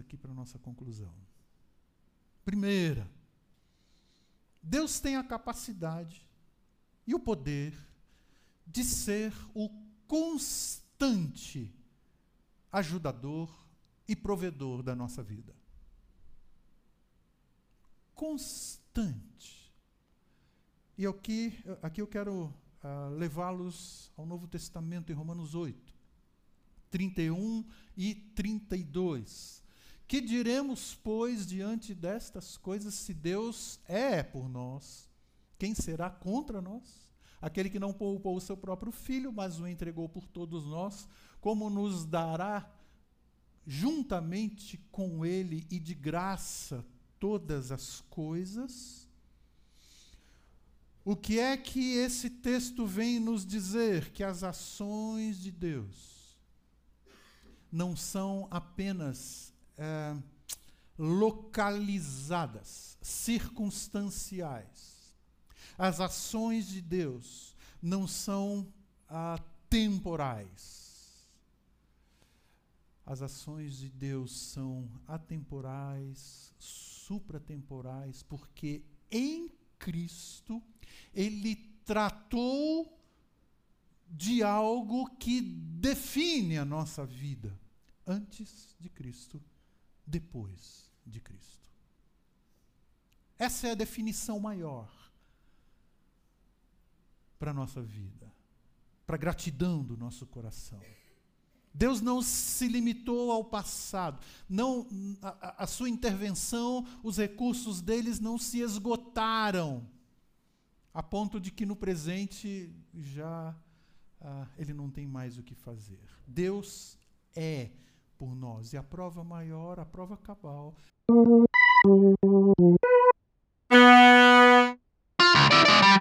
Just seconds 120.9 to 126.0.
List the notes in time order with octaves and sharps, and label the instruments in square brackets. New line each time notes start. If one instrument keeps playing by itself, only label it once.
[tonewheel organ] A#3
A#3
B5
G3
G3
F3
B4
[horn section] B3
[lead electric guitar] F4
C#2
E4 D5
G#3 D5
G3